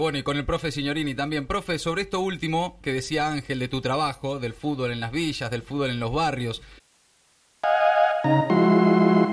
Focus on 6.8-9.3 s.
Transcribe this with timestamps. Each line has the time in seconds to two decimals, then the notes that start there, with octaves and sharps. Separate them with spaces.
7.64 D#5 F5 F#5 G#5
8.24 C#3 D#4 A#5
8.50 F3 G#3 E4 F#4 C6